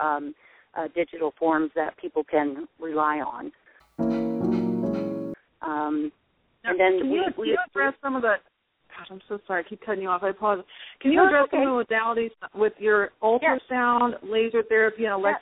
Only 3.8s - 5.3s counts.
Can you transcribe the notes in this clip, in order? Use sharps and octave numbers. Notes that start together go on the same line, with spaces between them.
E3 A#3 C#4 E4
A#2 F#3 A#3 D#4
E3 G#3 C#4 E4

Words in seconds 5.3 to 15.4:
Um, and then can we, you, we you address some of the? Gosh, I'm so sorry. I keep cutting you off. I apologize. Can you No, address okay. some of the modalities with your ultrasound, laser therapy, and Yes.